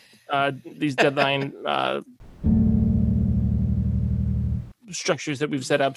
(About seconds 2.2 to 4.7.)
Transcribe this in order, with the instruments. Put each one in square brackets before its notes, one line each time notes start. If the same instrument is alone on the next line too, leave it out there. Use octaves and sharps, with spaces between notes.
[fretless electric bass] D#1 C2 F#2 A3